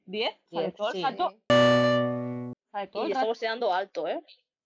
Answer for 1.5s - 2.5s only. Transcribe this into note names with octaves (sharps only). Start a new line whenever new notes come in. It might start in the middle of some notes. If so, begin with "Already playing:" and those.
Already playing: B2 D5